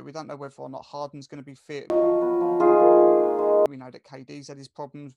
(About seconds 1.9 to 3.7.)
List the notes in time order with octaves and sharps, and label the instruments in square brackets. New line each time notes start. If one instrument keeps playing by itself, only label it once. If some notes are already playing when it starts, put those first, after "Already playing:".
Already playing: [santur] F#3 F4 C#5 D#5
F3
B3
F3
D#4 F4 G#4
A#3
D#4
G#3
G#3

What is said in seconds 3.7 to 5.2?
We know that KD's had his problems.